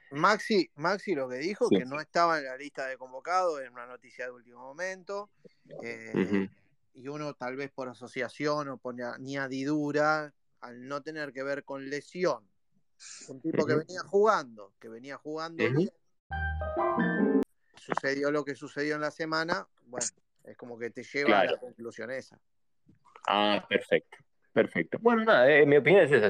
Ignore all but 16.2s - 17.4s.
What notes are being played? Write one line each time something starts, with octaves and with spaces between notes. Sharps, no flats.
D#2 G5 G6
D#5
F4 E5 G5 B5 C6 D6
F3 A#3 D#4 G6 A6
G#3 C4 C#4 G4 A4